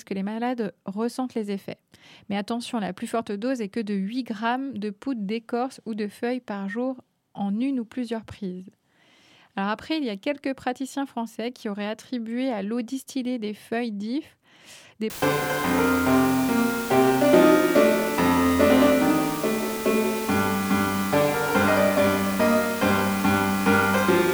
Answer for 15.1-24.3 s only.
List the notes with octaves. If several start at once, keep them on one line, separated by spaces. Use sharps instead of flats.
D3 C5
C5
F2
A#4
C3
A#3
C3 G4
D4
F3 D#4
A3 D4
F2
A3 D4
C4
D4
D#3
A3
A3
G2
G2
D3 D4
A#4
A#4
G2 C5
D#5
D5
G2 D5
A#3 D#5
G2 C5
G2
G2 A#4
C5
F3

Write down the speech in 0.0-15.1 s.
ce que les malades ressentent les effets. Mais attention, la plus forte dose est que de 8 grammes de poudre d'écorce ou de feuilles par jour en une ou plusieurs prises. Alors après, il y a quelques praticiens français qui auraient attribué à l'eau distillée des feuilles d'if des